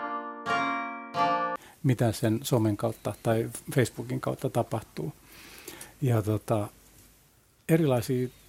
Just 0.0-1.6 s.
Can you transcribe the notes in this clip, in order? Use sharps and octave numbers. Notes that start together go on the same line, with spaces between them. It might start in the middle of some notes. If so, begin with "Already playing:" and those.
Already playing: A#3 D4 F4
A#3 C#4 F4 A#4
F3 A#3 D4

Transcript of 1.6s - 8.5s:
mitä sen somen kautta tai Facebookin kautta tapahtuu. Ja tota, erilaisia